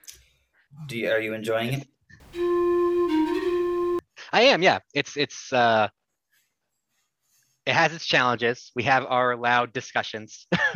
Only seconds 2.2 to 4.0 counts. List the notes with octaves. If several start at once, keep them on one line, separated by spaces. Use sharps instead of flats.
F4
D#4
F4
F#4
F4